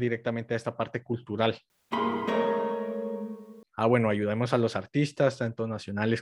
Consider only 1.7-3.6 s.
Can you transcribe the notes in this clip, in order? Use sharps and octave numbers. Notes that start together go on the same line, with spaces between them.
C2 G2 A#3 G#4 B5 C6
G#3 A3 A#4 C#5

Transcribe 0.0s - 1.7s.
directamente a esta parte cultural.